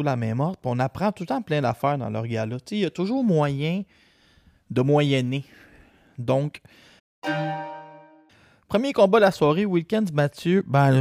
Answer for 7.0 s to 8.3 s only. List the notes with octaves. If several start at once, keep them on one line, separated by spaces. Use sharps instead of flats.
D#3 D#4 D5 G5 A#5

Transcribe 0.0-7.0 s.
la main morte. on apprend tout le temps plein d'affaires dans leur gala. Il y a toujours moyen de moyenner. Donc,